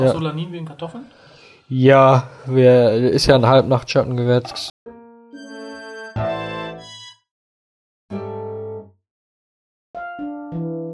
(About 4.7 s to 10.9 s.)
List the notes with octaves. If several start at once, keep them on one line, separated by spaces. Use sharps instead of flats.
A#3
A3 C#4 G6
A1 A2 E4 C5 D5 E5 F#5 A5
B5 G#6
G#2 A3 C#4 G4 A4 D5
F5
D4
E3